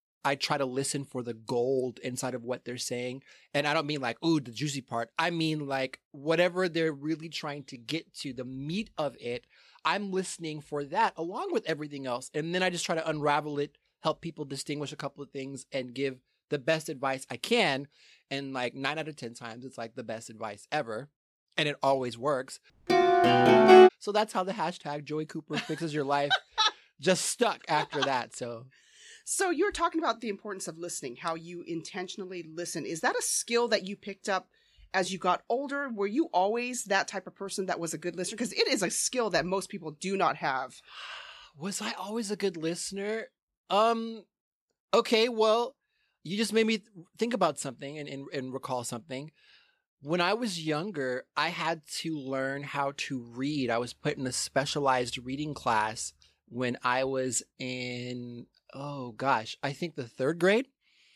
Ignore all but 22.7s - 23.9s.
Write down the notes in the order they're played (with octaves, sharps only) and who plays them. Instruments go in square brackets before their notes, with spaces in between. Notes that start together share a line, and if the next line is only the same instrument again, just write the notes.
[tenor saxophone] F4 [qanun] F#4 D6
[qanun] B2 F5 G5
A3 C#4 F#4
[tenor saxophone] F#4 [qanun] G#4 E5 D6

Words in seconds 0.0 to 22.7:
I try to listen for the gold inside of what they're saying. And I don't mean like, ooh, the juicy part. I mean like whatever they're really trying to get to, the meat of it. I'm listening for that along with everything else. And then I just try to unravel it, help people distinguish a couple of things and give the best advice I can. And like nine out of 10 times, it's like the best advice ever. And it always works.